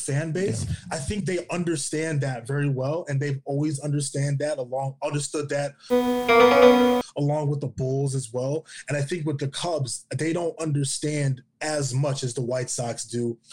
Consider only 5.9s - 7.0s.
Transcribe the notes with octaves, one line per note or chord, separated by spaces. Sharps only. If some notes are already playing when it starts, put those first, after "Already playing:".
Already playing: B3
A#3
B3
C#4
B3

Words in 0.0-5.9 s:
fan base. Yeah. I think they understand that very well, and they've always understand that along understood that